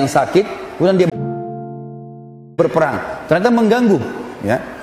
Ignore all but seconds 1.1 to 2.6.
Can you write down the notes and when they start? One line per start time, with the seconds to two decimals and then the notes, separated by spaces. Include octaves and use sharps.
1.12 C#3 G3 A3 F4 A4 F5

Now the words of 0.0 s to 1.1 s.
yang sakit, kemudian dia